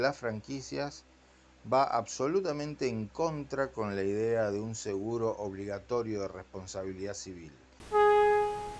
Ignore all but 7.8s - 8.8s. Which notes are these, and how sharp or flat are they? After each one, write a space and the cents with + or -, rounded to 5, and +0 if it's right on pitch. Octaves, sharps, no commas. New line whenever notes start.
G#4 +5